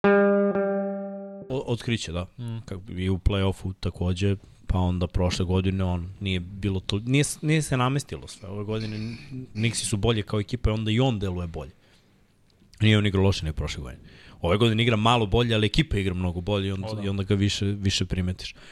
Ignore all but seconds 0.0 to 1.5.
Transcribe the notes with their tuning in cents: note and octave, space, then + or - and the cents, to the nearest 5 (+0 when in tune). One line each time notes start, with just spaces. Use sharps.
G3 +40
G3 +10